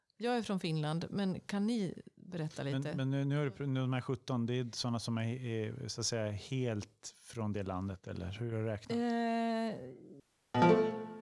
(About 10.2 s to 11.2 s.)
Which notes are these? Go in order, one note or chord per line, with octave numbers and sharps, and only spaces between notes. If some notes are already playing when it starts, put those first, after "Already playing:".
B2
F3
A3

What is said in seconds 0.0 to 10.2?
Jag är från Finland, men kan ni berätta lite? Men, men nu, nu är det, nu de här 17, det är sådana som är, är så att säga, helt från det landet? Eller hur har du räknat? eh,